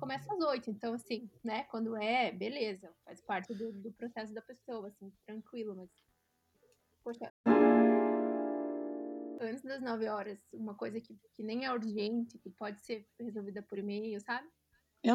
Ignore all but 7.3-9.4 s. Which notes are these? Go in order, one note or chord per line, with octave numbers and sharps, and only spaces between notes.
A#3 D4 E4 F4 G4 G#4